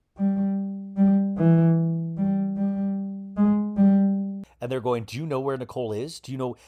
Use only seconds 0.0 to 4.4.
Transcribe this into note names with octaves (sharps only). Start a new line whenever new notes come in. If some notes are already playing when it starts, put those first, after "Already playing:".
G3
G3
E3
G3
G3
G#3
G3